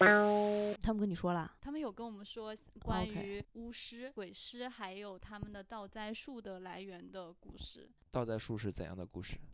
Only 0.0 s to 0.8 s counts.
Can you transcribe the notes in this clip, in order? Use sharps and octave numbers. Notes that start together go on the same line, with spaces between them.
F#3
G#3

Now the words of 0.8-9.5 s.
他们跟你说了，他们有跟我们说关于巫师、鬼师，还有他们的道栽树的来源的故事。倒栽树是怎样的故事？